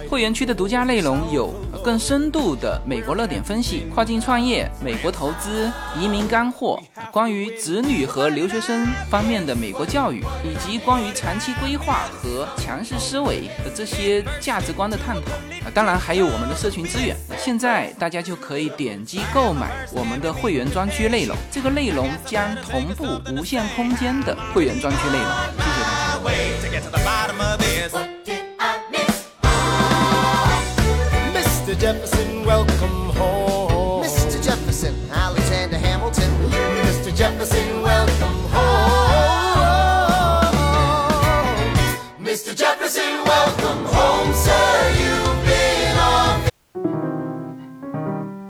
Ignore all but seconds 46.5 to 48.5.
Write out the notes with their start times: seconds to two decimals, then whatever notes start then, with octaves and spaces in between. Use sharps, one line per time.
46.75 F#3 F#4
46.84 E3 E4
46.93 D#3 D#4
47.02 C4
47.19 C4
47.83 C#4
47.94 D#3 D#4
48.06 G3 G4